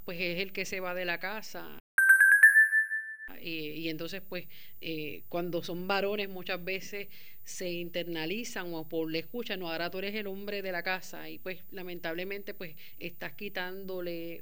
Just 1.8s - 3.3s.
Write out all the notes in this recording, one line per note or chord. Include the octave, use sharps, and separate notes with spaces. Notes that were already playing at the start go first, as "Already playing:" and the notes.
G6
G6
G#6
G#6
A6